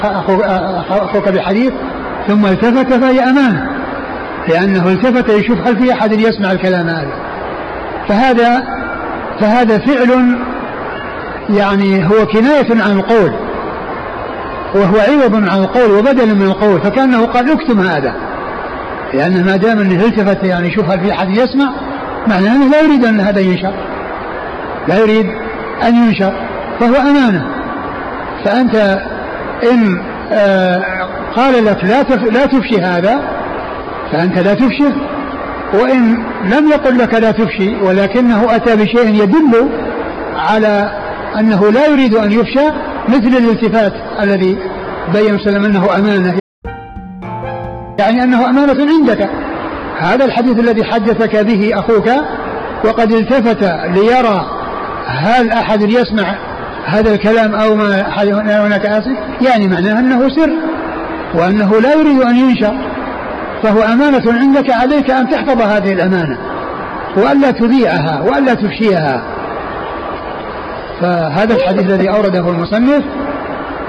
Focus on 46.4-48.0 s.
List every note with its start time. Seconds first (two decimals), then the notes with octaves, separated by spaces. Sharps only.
46.65 A1 B3 A#4 G5
46.96 F#3
47.22 A#2 F3 A3
47.43 G#2 C5 G5 G#5
47.64 B1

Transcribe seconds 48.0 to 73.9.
يعني أنه أمانة عندك. هذا الحديث الذي حدثك به أخوك وقد التفت ليرى هل أحد يسمع هذا الكلام أو ما هناك آسف يعني معناه أنه سر وأنه لا يريد أن ينشر. فهو أمانة عندك عليك أن تحفظ هذه الأمانة وألا تذيعها وألا تفشيها. فهذا الحديث الذي أورده المصنف